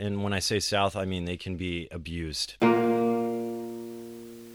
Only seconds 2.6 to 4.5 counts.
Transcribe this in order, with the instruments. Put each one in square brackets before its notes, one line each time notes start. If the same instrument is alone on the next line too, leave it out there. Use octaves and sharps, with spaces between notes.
[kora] A#2 A#3